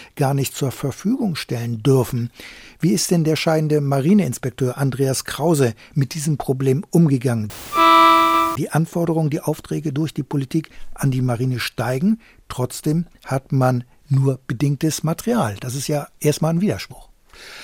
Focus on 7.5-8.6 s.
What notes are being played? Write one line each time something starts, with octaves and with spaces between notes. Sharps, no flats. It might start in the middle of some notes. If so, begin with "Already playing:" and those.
E4 D6